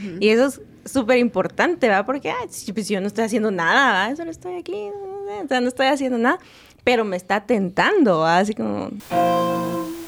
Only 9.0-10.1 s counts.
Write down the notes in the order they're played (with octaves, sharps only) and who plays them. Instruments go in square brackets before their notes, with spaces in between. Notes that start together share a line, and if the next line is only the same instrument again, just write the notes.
[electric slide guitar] B2 F3 A#3 [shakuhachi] E4 [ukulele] F#4 F5 G5 [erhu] C5